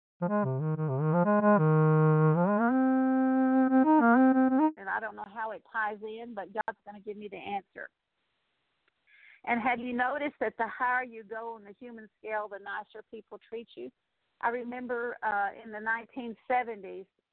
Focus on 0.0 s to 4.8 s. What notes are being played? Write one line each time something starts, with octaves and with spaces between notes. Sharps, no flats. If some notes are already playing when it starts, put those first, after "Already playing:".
F3
G#3
C3
D#3
D#3
C3
D#3
F3
G#3
G#3
D#3
F3
G#3
A#3
C4
C4
D#4
A#3
C4
C4
C4
D#4